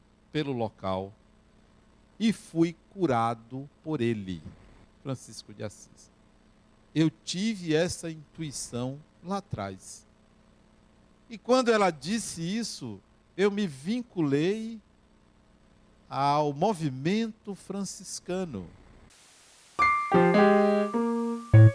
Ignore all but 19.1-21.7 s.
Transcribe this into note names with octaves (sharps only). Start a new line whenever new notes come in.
D6 C7
F3 G4
G#3 G4
A#3
A2 C#5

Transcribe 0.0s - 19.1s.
pelo local e fui curado por ele, Francisco de Assis. Eu tive essa intuição lá atrás. E quando ela disse isso, eu me vinculei ao movimento franciscano,